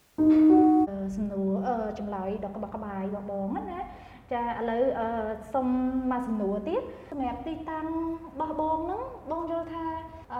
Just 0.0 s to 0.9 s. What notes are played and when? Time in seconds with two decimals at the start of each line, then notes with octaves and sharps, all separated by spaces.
0.18 D#4
0.50 F#4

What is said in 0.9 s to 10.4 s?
សំណួរចម្លើយដ៏ក្បោះក្បាយបងបងណាចាឥឡូវសុំមកសំណួរទៀតសម្រាប់ទីតាំងរបស់បងហ្នឹងបងយល់ថា